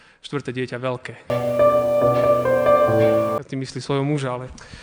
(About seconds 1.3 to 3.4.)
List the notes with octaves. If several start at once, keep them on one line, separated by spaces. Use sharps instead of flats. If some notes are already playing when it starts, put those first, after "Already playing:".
Already playing: B2 D5
D5
B2 D5
D5
C5
D5
A2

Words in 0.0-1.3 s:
Štvrté dieťa veľké.